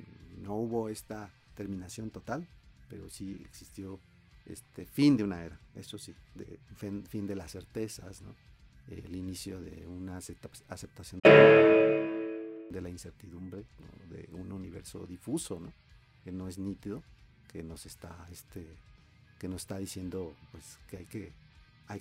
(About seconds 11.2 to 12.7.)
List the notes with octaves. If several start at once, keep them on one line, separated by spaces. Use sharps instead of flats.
E4 A4 C#5 D#5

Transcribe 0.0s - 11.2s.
No hubo esta terminación total, pero sí existió este fin de una era, eso sí, de, fin de las certezas, ¿no? el inicio de una aceptación